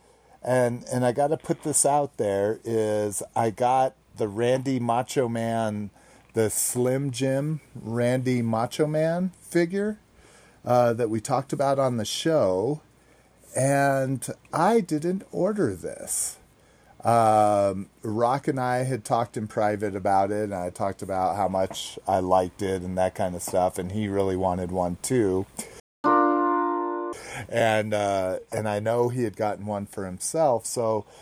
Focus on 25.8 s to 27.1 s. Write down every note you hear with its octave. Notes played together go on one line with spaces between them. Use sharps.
D4 F4 A#4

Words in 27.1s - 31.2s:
And uh, and I know he had gotten one for himself, so